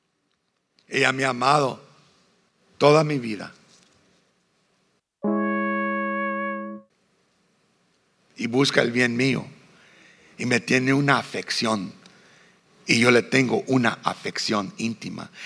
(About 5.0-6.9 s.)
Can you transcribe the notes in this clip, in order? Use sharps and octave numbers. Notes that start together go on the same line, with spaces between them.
G#3 E4 C#5